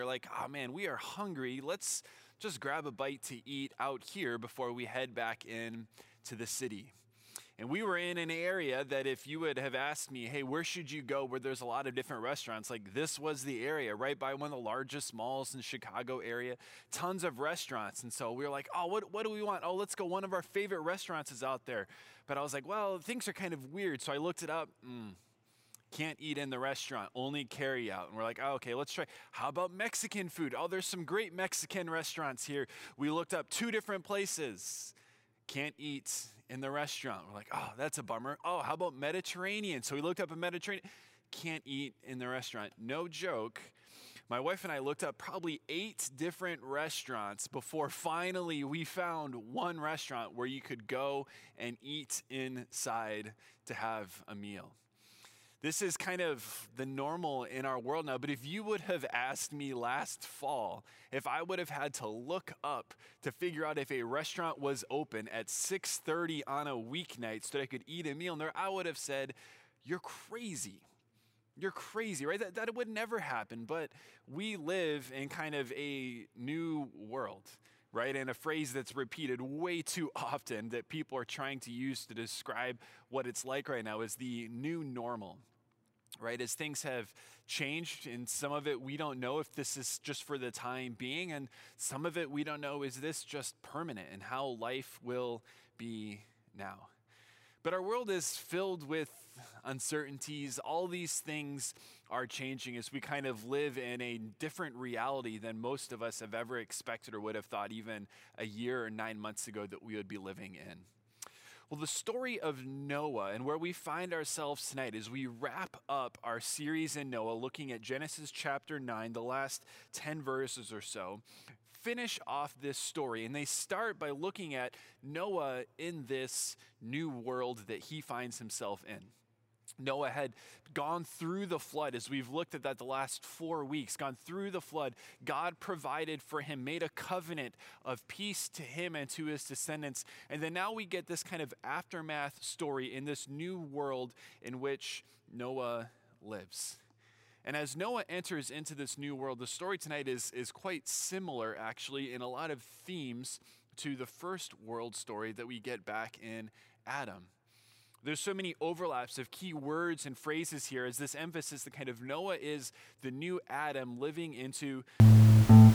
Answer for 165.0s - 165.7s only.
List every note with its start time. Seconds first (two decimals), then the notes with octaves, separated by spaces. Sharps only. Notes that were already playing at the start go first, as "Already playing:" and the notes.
Already playing: A2
165.49 A2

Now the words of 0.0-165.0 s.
like, oh man, we are hungry. Let's just grab a bite to eat out here before we head back in to the city. And we were in an area that if you would have asked me, hey, where should you go where there's a lot of different restaurants, like this was the area right by one of the largest malls in Chicago area, tons of restaurants. And so we were like, oh, what, what do we want? Oh, let's go. One of our favorite restaurants is out there. But I was like, well, things are kind of weird. So I looked it up. Mm, can't eat in the restaurant, only carry out. And we're like, oh, okay, let's try. How about Mexican food? Oh, there's some great Mexican restaurants here. We looked up two different places. Can't eat in the restaurant. We're like, oh, that's a bummer. Oh, how about Mediterranean? So we looked up a Mediterranean. Can't eat in the restaurant. No joke. My wife and I looked up probably eight different restaurants before finally we found one restaurant where you could go and eat inside to have a meal. This is kind of the normal in our world now. But if you would have asked me last fall, if I would have had to look up to figure out if a restaurant was open at 6:30 on a weeknight so that I could eat a meal in there, I would have said, "You're crazy." You're crazy, right? That, that would never happen. But we live in kind of a new world right? And a phrase that's repeated way too often that people are trying to use to describe what it's like right now is the new normal right? As things have changed, and some of it we don't know if this is just for the time being, and some of it we don't know is this just permanent and how life will be now. But our world is filled with uncertainties. All these things are changing as we kind of live in a different reality than most of us have ever expected or would have thought even a year or nine months ago that we would be living in. Well, the story of Noah and where we find ourselves tonight as we wrap up our series in Noah, looking at Genesis chapter 9, the last 10 verses or so, finish off this story. And they start by looking at Noah in this new world that he finds himself in. Noah had gone through the flood, as we've looked at that the last four weeks, gone through the flood. God provided for him, made a covenant of peace to him and to his descendants. And then now we get this kind of aftermath story in this new world in which Noah lives. And as Noah enters into this new world, the story tonight is, is quite similar, actually, in a lot of themes to the first world story that we get back in Adam. There's so many overlaps of key words and phrases here as this emphasis the kind of Noah is the new Adam living into